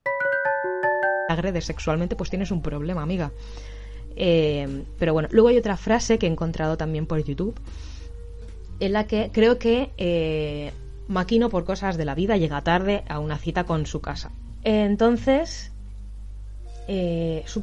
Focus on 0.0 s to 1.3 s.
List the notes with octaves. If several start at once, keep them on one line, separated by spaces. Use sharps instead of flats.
C#5 B5 B6
C#5 F#6
G6
C#5 A5 A6
F#4
D5 A5 A6
D5 G5 G6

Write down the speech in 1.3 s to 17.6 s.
agrede sexualmente, pues tienes un problema, amiga. Eh, pero bueno, luego hay otra frase que he encontrado también por YouTube, en la que creo que eh, Maquino, por cosas de la vida, llega tarde a una cita con su casa. Entonces, eh, su